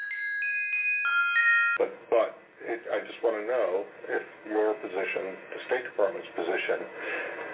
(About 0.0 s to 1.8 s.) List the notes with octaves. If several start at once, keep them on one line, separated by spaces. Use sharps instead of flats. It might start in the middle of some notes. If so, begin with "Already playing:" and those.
Already playing: G#6
C7
D#7
D#7
F6
A#6